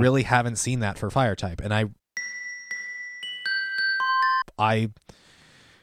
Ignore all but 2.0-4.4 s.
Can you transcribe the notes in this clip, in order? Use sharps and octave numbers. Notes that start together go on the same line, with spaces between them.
B6
B6
F#7
G6
G6
C6
A6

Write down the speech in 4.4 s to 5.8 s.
I